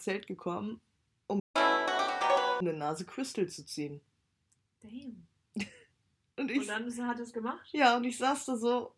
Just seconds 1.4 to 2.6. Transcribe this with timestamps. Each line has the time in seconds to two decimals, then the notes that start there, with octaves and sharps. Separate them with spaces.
1.55 B2 A3 C#4 E4
1.88 F#4
1.99 G4
2.08 F#4
2.21 B2 F#3 B3 G4
2.30 C#5
2.37 B4